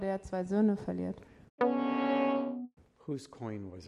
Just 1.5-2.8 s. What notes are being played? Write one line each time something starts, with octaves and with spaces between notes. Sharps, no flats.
D#2 D3 B3 C#4